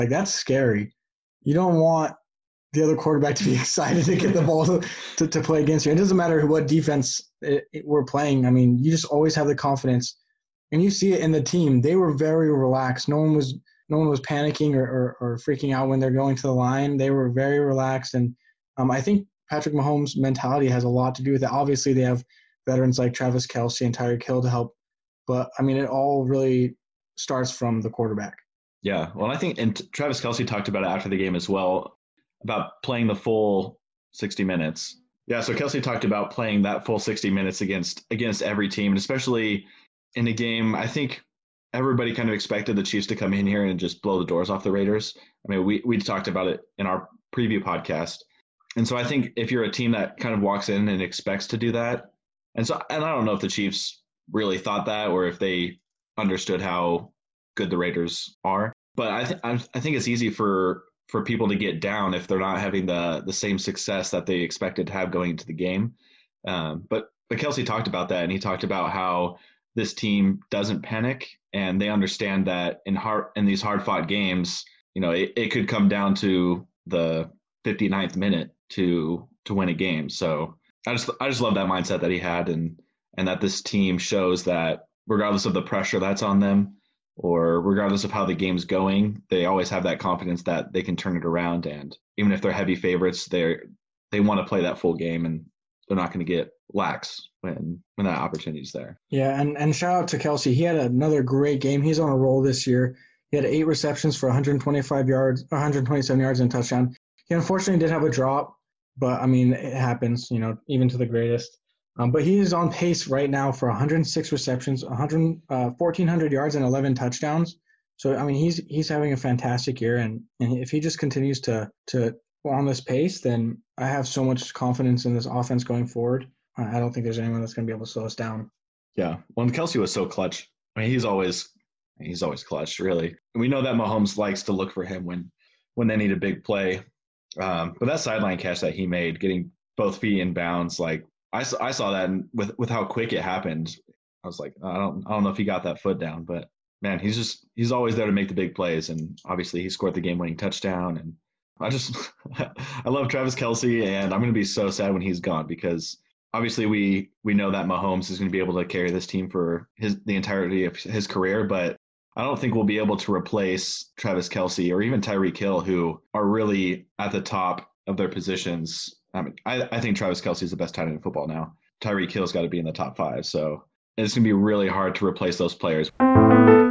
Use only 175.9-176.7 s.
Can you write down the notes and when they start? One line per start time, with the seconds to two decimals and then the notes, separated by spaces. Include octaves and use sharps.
176.00 C4
176.15 A2
176.31 B3
176.47 A4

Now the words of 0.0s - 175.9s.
Like that's scary. You don't want the other quarterback to be excited to get the ball to, to, to play against you. It doesn't matter what defense it, it, we're playing. I mean, you just always have the confidence and you see it in the team. They were very relaxed. No one was no one was panicking or, or, or freaking out when they're going to the line. They were very relaxed, and um, I think Patrick Mahomes' mentality has a lot to do with it. Obviously, they have veterans like Travis Kelce and Tyreek Hill to help. But I mean, it all really starts from the quarterback. Yeah, well, I think and Travis Kelce talked about it after the game as well about playing the full 60 minutes. Yeah, so Kelce talked about playing that full 60 minutes against against every team, and especially in a game. I think everybody kind of expected the Chiefs to come in here and just blow the doors off the Raiders. I mean, we we talked about it in our preview podcast, and so I think if you're a team that kind of walks in and expects to do that, and so and I don't know if the Chiefs really thought that or if they understood how good the Raiders are, but I th- I think it's easy for for people to get down if they're not having the the same success that they expected to have going into the game. Um, but but Kelce talked about that, and he talked about how this team doesn't panic and they understand that in hard in these hard fought games, you know, it, it could come down to the 59th minute to to win a game. So I just I just love that mindset that he had and and that this team shows that regardless of the pressure that's on them, or regardless of how the game's going, they always have that confidence that they can turn it around. And even if they're heavy favorites, they're they want to play that full game, and they're not going to get lax when when that opportunity's there. Yeah, and and shout out to Kelce. He had another great game. He's on a roll this year. He had eight receptions for 125 yards, 127 yards and touchdown. He unfortunately did have a drop, but I mean it happens, you know, even to the greatest. Um, but he is on pace right now for 106 receptions, 100, uh, 1,400 yards, and 11 touchdowns. So I mean, he's he's having a fantastic year, and, and if he just continues to to on this pace, then I have so much confidence in this offense going forward. I don't think there's anyone that's going to be able to slow us down. Yeah, when Kelce was so clutch, I mean, he's always he's always clutch, really. And we know that Mahomes likes to look for him when when they need a big play. Um, but that sideline catch that he made, getting both feet in bounds, like I, I saw that with with how quick it happened. I was like, I don't I don't know if he got that foot down, but man, he's just he's always there to make the big plays, and obviously he scored the game winning touchdown. And I just I love Travis Kelce, and I'm going to be so sad when he's gone because obviously we we know that Mahomes is going to be able to carry this team for his the entirety of his career, but I don't think we'll be able to replace Travis Kelce or even Tyreek Hill, who are really at the top of their positions I mean, I, I think Travis Kelce is the best tight end in football now. Tyreek Hill's got to be in the top five. So it's going to be really hard to replace those players.